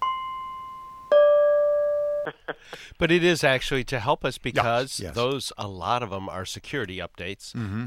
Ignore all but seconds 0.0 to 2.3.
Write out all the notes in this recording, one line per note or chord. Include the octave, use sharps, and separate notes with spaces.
C6
D5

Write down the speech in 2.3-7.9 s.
But it is actually to help us because yes. those a lot of them are security updates Mm-hmm.